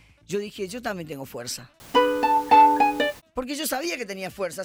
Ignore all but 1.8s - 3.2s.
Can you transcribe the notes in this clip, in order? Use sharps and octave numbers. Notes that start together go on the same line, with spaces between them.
D4 G#4 B4 B5
A5
D4 G#4 B4 A5
G#5
D5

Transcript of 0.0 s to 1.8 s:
Yo dije, yo también tengo fuerza.